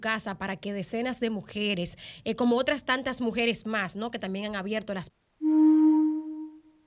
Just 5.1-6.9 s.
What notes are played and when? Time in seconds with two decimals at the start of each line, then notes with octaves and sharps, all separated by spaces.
5.42 D#4